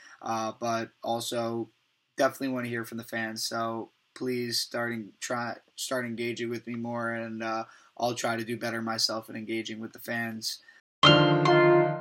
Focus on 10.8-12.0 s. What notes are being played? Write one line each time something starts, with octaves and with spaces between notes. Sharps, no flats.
D3 D#3 F3 C6 D#6 F6
D#4 F4 C6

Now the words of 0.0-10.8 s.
But also, definitely want to hear from the fans. So please starting try start engaging with me more, and uh, I'll try to do better myself in engaging with the fans.